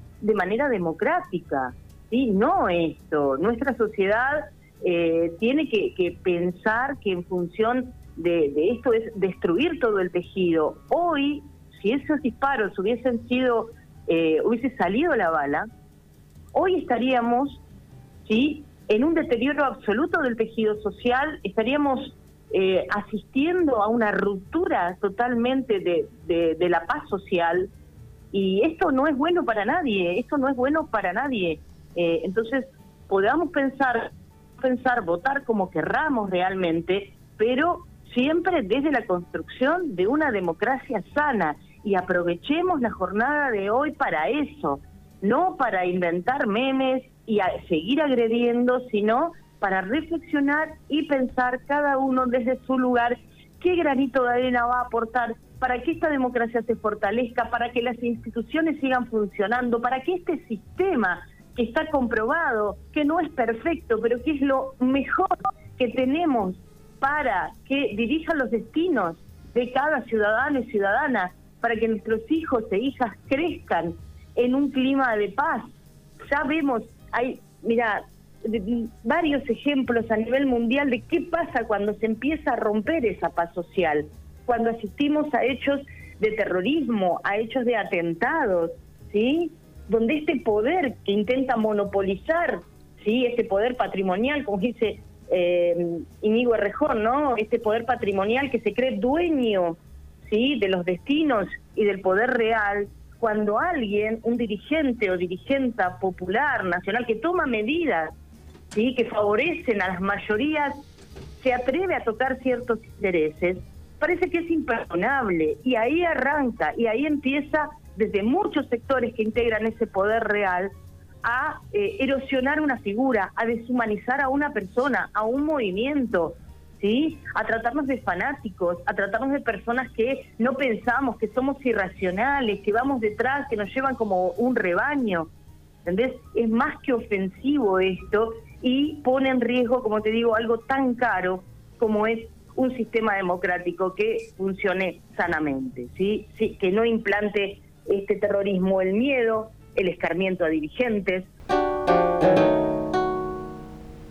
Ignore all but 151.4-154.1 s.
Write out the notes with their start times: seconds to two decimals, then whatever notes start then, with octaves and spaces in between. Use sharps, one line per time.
151.49 D4 F#4 G4
151.87 F3 D4 F#4 G4
152.21 D#3 E3 F#3 E4
152.36 D#3 A3 D#4
152.94 F#4